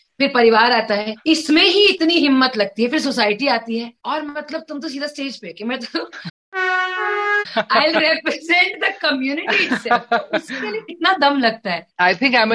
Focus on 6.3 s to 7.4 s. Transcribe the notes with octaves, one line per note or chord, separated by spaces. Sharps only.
F#4
G#4